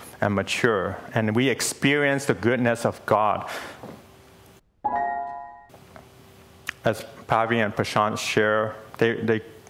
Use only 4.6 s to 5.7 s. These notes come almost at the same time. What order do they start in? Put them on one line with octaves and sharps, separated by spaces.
G#5 B5 F5 A#6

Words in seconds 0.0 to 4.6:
and mature, and we experience the goodness of God